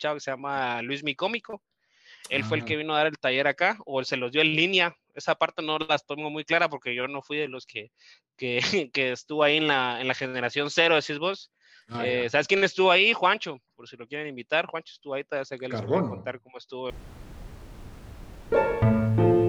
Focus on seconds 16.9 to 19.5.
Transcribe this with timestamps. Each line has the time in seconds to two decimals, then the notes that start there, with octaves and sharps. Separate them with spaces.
18.52 A#4 C#5 A5
18.82 A2
19.18 F3 A4